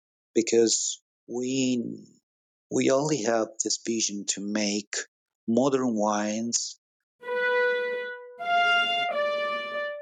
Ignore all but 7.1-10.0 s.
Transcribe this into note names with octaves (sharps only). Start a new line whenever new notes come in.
B4
F5
D5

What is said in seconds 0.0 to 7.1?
because we we only have this vision to make modern wines